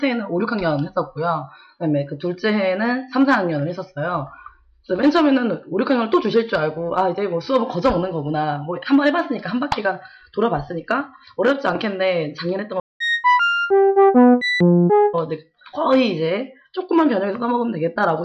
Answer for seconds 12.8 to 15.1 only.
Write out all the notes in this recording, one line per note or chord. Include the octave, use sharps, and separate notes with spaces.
A#6
B5
F6
G4
G4
B3
B6
F3
G#4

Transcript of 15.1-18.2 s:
거 거의 이제 조금만 변형해서 써먹으면 되겠다라고